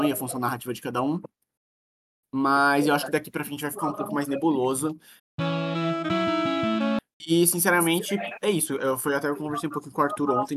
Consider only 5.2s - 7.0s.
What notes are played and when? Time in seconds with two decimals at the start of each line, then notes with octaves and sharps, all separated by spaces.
5.39 E3 C#4
5.75 E4
6.04 D#4
6.10 F#3 E4
6.28 D#4
6.46 C#4
6.63 A3
6.80 C#4